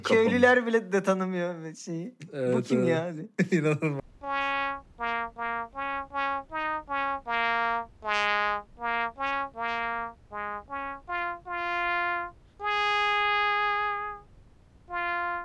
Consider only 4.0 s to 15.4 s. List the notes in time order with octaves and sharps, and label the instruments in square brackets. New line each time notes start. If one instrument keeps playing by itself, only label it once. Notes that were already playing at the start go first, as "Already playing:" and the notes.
[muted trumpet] C#4
A#3
A#3
C#4
C#4
D#4
C#4
A#3
G#3
A#3
C#4
A#3
G#3
C#4
F4
F4
G#4
F4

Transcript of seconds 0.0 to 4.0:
Köylüler bile de tanımıyor şeyi. bu Evet, kim evet. ya? İnanılmaz.